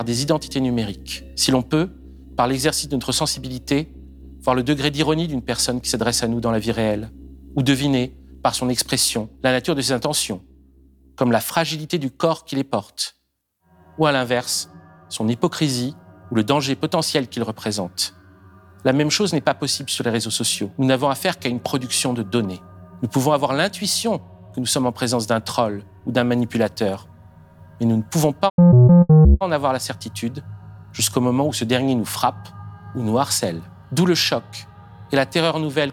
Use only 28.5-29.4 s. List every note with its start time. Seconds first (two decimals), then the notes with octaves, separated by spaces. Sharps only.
28.58 F3
28.72 B2
28.89 F3
29.09 D#3
29.25 C#2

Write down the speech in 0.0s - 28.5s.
des identités numériques. Si l'on peut, par l'exercice de notre sensibilité, voir le degré d'ironie d'une personne qui s'adresse à nous dans la vie réelle, ou deviner, par son expression, la nature de ses intentions, comme la fragilité du corps qui les porte, ou à l'inverse, son hypocrisie ou le danger potentiel qu'il représente. La même chose n'est pas possible sur les réseaux sociaux. Nous n'avons affaire qu'à une production de données. Nous pouvons avoir l'intuition que nous sommes en présence d'un troll ou d'un manipulateur, mais nous ne pouvons pas